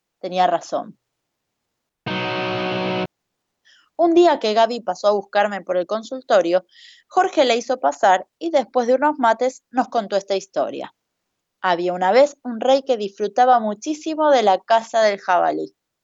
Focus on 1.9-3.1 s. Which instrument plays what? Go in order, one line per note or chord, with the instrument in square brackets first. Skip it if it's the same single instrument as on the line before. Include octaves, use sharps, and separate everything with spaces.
[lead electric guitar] F#3 D#4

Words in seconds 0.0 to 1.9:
Tenía razón.